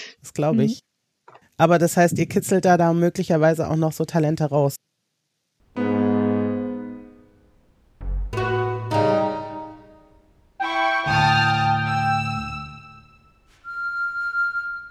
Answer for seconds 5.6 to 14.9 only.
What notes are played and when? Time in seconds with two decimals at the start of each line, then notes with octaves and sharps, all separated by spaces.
5.76 G#2 B3
8.01 F#1
8.33 A2 B3 F#4
8.91 C#3 G3 D#4
10.60 E4 G5 C#6
11.06 D2 A2 A5 D#6 F6
11.87 E6
13.65 F6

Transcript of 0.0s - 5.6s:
Das glaube ich. Mhm. Aber das heißt, ihr kitzelt da da möglicherweise auch noch so Talente raus.